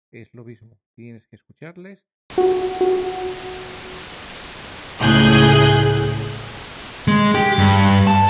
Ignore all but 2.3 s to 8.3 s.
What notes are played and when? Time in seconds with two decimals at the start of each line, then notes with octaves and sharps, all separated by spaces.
2.38 F#4
2.81 F#4
4.99 C#2 A2 G#4 F#6 G6
7.08 G#3
7.35 G4
7.58 G2
8.07 A5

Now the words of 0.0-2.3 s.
Es lo mismo, tienes que escucharles